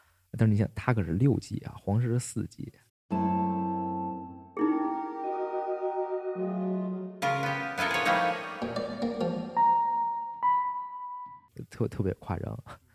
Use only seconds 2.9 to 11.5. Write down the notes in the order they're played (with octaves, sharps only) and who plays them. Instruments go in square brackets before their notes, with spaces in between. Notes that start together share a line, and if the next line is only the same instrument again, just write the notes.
[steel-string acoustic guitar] F#2 A3 C4 E4 A5
[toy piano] D#4 E4 G#4 [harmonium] G4 A#4
[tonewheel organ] F#4 D#5
[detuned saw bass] F#3 [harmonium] G#3 A3 F4
[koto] C#3 F4 A#4
B3 G4
B3 E4 F4 A4 A#4
G#4 C#5
F3 G3 A3 A#3 D#4
[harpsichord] A#2
D5
A#3
F3
[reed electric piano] A#5
B5